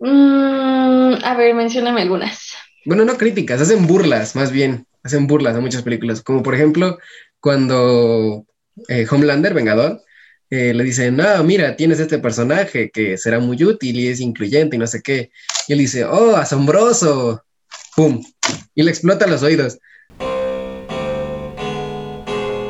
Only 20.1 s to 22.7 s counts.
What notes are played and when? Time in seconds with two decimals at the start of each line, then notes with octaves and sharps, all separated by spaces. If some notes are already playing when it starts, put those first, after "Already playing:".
20.20 C2 C3 G3 C4
20.89 D2 C3 G3 C4
21.58 D3 G#3 B3
22.27 B2 G#3 D4 G#4 C5